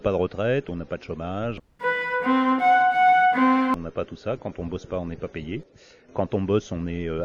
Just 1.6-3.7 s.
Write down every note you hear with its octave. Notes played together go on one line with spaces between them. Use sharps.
B4
C4
F#5
F#5
C4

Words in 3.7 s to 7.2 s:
on n'a pas tout ça. Quand on bosse pas, on n'est pas payé. Quand on bosse, on est euh,